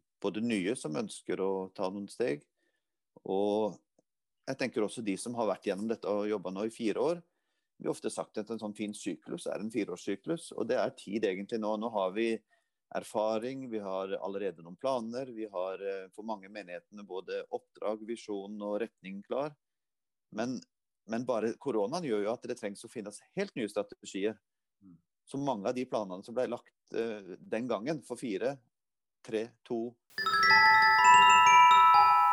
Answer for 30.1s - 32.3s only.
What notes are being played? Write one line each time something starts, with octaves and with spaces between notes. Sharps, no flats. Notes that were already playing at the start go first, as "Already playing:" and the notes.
A6
E6
G#6
B6
A5 A6
A6
E6
A6
B5
E7
F7
E6
E7
B5 D7
E6
G#5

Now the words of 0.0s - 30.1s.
både nye som ønsker å ta noen steg, og jeg tenker også de som har vært gjennom dette og jobba nå i fire år. Vi har ofte sagt at en sånn fin syklus er en fireårssyklus, og det er tid egentlig nå. Nå har vi erfaring, vi har allerede noen planer. Vi har eh, for mange menighetene både oppdrag, visjon og retning klar. Men, men bare koronaen gjør jo at det trengs å finnes helt nye strategier. Så mange av de planene som ble lagt uh, den gangen, for fire, tre, to,